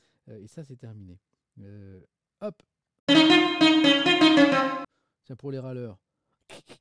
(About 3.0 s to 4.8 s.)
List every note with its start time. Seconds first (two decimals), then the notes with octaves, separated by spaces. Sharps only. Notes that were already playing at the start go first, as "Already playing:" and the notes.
3.08 C#4
3.15 D#4
3.30 F4
3.61 D#4
3.84 C#4
4.06 F4
4.21 D#4
4.37 C#4
4.52 C4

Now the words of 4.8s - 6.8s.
c'est pour les râleurs.